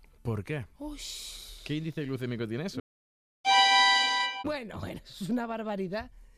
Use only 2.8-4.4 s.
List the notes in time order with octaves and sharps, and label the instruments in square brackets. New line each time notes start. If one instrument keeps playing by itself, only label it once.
[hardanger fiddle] G5 B5